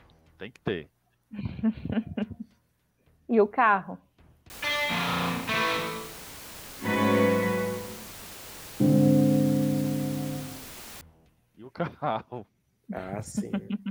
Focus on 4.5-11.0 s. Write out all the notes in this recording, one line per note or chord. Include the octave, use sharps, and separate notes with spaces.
D4
F2 A#2
E3 A3
G#2 F#3 A3 C#4 F#4 B4
G#2 D3 C4